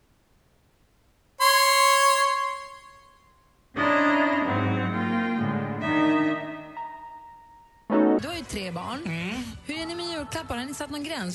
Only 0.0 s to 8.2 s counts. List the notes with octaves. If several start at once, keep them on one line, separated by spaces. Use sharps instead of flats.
C#5 C6
C#4 D4 E4 D#5 A#5 C6
G#2 F#3 C4 F#5
A#3 F4 G5
A2 D3 G#3
D#3 D4 D#4 E5
A#5
A3 B3 C#4 D#4 F#4 A4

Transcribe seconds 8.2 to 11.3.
Du har ju tre barn. Hur är ni med julklappar? Har ni satt någon gräns?